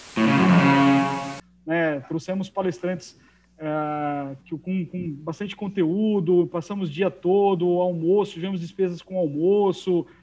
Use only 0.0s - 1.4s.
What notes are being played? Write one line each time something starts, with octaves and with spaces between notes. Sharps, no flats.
A2
C#3
F#2
F2
C#3